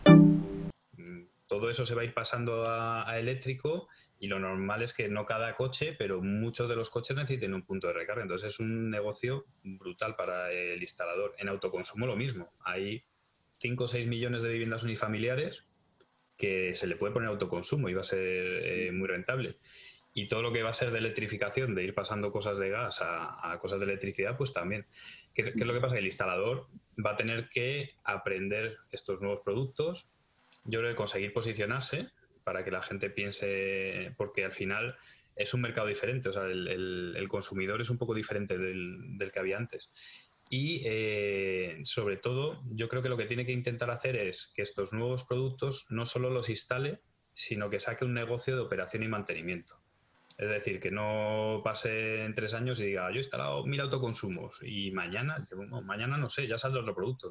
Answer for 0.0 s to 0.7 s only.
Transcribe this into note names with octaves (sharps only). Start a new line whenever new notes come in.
E3 G3 D4 D5